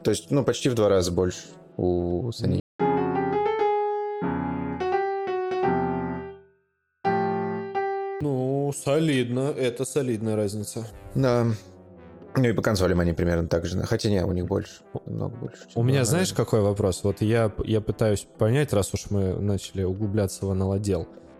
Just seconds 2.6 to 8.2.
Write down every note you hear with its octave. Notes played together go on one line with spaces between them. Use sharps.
F2 C#3 F3 G#4
F#4
G4
G#4
A4
G#4
E2 C#3 F3
F#4
G4
F#4
F#4
E2 C3 F3 G4
A2 F3 G4
G4